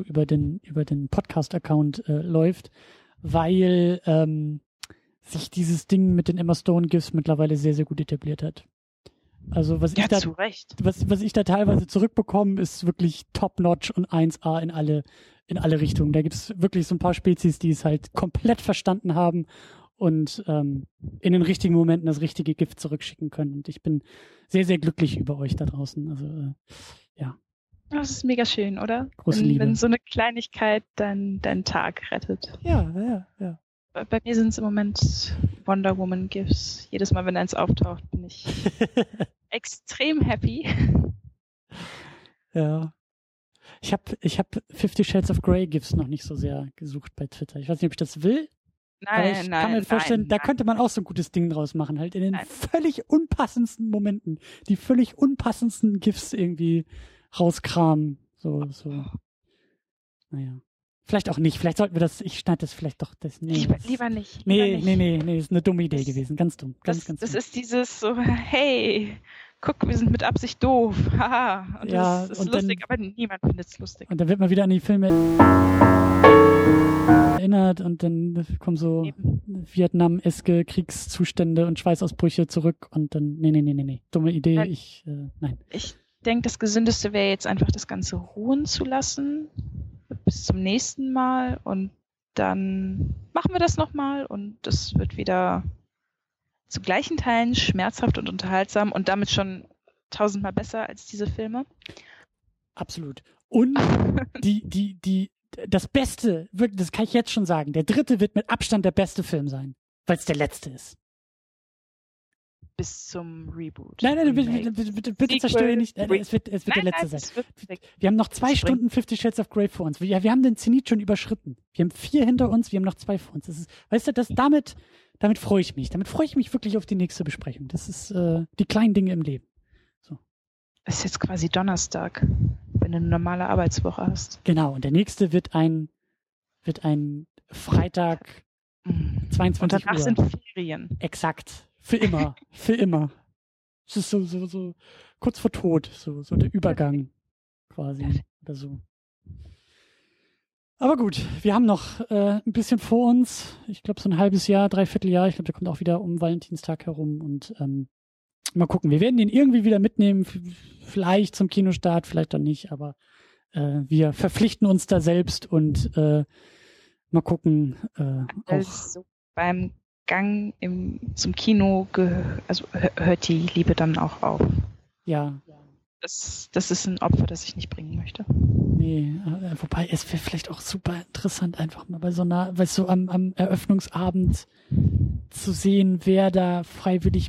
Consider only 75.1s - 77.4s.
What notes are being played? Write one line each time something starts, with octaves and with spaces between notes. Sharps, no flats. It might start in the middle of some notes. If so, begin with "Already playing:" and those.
Already playing: E3
F#2
F#2
D#3 A4 C#5
D#3
D#2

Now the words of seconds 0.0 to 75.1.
über den über den Podcast-Account äh, läuft, weil ähm, sich dieses Ding mit den Emma Stone Gifts mittlerweile sehr sehr gut etabliert hat. Also was Ja, ich da zu Recht. was was ich da teilweise zurückbekomme, ist wirklich top notch und 1A in alle in alle Richtungen. Da gibt es wirklich so ein paar Spezies, die es halt komplett verstanden haben und ähm, in den richtigen Momenten das richtige Gift zurückschicken können. Und ich bin sehr, sehr glücklich über euch da draußen. Also äh, Das ist mega schön, oder? Große wenn, Liebe. wenn so eine Kleinigkeit dein, deinen Tag rettet. ja, ja, ja. Bei, bei mir sind es im Moment Wonder Woman Gifts. Jedes Mal, wenn eins auftaucht, bin ich extrem happy. ja. Ich habe ich hab Fifty Shades of Grey Gifts noch nicht so sehr gesucht bei Twitter. Ich weiß nicht, ob ich das will, Nein, ich nein, kann mir vorstellen, nein, da könnte man auch so ein gutes Ding draus machen, halt in den Nein. völlig unpassendsten Momenten, die völlig unpassendsten GIFs irgendwie rauskramen. So, so. Naja. Vielleicht auch nicht. Vielleicht sollten wir das, ich schneide das vielleicht doch, das, nee. Lieber, das, lieber nicht. nee, lieber nicht. nee, nee, nee, ist eine dumme Idee Das- gewesen. Ganz dumm. Ganz, Das, ganz das dumm. ist dieses so, hey, guck, wir sind mit Absicht doof. Haha. Und Ja, das ist und dann- lustig, aber niemand findet es lustig. und dann wird man wieder an die Filme